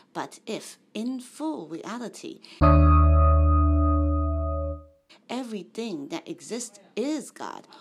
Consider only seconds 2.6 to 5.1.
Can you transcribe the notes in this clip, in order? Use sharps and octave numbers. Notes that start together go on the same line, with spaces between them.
D#2 D4 C#5 E5 D#6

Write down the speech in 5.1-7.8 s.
everything that exists is God,